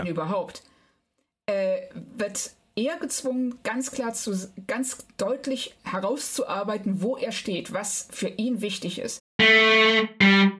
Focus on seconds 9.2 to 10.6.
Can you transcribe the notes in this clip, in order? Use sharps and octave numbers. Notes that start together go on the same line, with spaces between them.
A3
G3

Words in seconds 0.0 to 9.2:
überhaupt, äh, wird er gezwungen, ganz klar zu, ganz deutlich herauszuarbeiten, wo er steht, was für ihn wichtig ist.